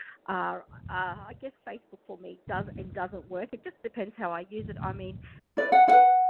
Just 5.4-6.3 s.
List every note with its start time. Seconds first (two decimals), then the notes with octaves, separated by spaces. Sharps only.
5.57 E4 B4 D5
5.72 F#5
5.88 E4 B4 F#5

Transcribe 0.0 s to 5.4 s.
are, uh, I guess Facebook for me does and doesn't work. It just depends how I use it. I mean,